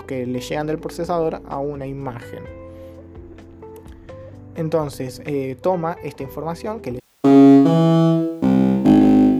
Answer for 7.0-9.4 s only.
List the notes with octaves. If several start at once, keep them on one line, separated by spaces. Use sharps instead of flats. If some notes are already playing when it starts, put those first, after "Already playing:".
C#3
E3
C2
G#1
G#1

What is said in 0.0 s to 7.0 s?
que le llegan del procesador a una imagen. Entonces, eh, toma esta información que le